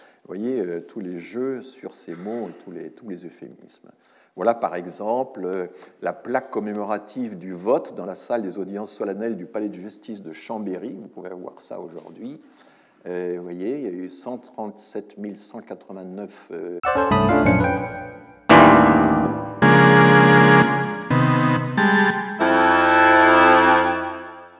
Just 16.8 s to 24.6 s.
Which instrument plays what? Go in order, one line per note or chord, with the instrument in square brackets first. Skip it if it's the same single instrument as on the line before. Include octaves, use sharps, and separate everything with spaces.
[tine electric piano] C5 D5 F#5 E6
C#4 A4 C5
C2 G2 A3 A5 B5 D#6
A3 C#4 D4 F4 F5
A#1 F#2 C#4 D4 C5 C#7
B4 G5
[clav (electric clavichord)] A1 D#2 E3 G3 D4 F4
[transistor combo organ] C#3 F3 G#3 A#3 D4 G#4
C3 D#3 B3
G3 G#3 A5
[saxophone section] F2 E4